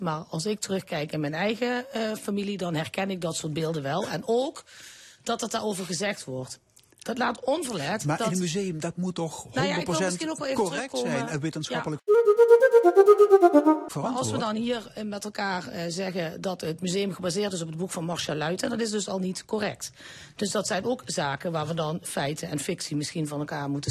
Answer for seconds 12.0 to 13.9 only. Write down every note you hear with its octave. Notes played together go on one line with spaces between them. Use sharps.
G#4
A#4
G#4
A#4
A#4
C5
A#4
F4
G4
G#4
G#4
G4
F4
D4
D#4